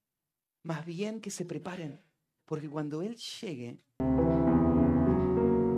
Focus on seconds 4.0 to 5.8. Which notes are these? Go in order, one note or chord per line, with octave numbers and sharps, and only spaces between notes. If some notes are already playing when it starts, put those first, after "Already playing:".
Already playing: D2 C3
E3
E2
C#3
F#3
A#3